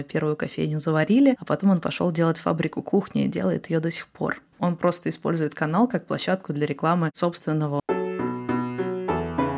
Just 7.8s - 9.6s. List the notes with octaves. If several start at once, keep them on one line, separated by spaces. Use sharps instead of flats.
F#3 A4
B2
B2
F#3
E2 A4
C#3 B4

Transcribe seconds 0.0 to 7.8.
первую кофейню «Заварили», а потом он пошел делать фабрику кухни и делает ее до сих пор. Он просто использует канал как площадку для рекламы собственного